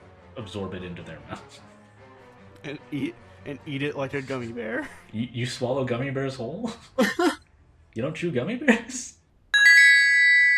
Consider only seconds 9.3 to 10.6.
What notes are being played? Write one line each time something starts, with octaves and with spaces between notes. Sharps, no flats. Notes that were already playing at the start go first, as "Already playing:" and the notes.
G#6
B6
C#7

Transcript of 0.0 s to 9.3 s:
absorb it into their mouth. And eat and eat it like a gummy bear. You, you swallow gummy bears whole? you don't chew gummy bears?